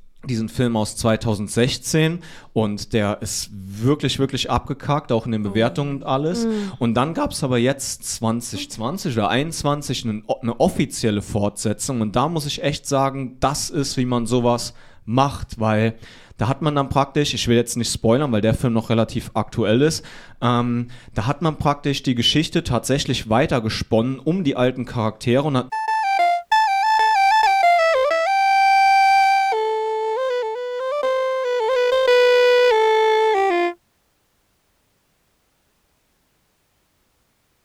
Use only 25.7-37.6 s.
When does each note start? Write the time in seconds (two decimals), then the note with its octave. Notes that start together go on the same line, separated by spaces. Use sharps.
25.72 A5
25.88 A5
26.04 G5
26.19 F5
26.52 A5
26.67 G5
26.83 A5
26.99 A5
27.15 G5
27.31 A5
27.43 A5
27.47 G5
27.63 F5
27.79 E5
27.95 C5
28.05 D5
28.10 E5
28.26 G5
29.53 A4
30.17 C5
30.30 B4
30.43 A4
30.55 B4
30.80 C5
30.92 D5
31.03 C5
31.44 B4
31.60 A4
31.69 C5
31.76 B4
31.92 C5
32.08 B4
32.71 A4
33.35 G4
33.50 F4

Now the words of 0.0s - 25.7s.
diesen Film aus 2016 und der ist wirklich, wirklich abgekackt, auch in den Bewertungen und alles. Und dann gab es aber jetzt 2020 oder 21 eine, eine offizielle Fortsetzung. Und da muss ich echt sagen, das ist, wie man sowas macht, weil da hat man dann praktisch, ich will jetzt nicht spoilern, weil der Film noch relativ aktuell ist, ähm, da hat man praktisch die Geschichte tatsächlich weitergesponnen um die alten Charaktere und hat